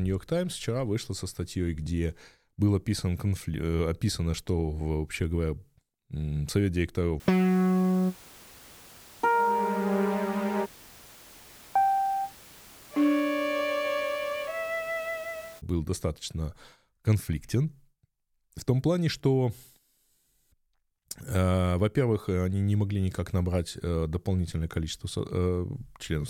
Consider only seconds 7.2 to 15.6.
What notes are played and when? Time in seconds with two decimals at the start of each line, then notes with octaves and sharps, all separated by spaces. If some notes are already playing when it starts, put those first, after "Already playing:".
7.28 F#3
9.23 G3 G#3 A#4
11.75 G5
12.96 D4 C#5 D5
14.51 E5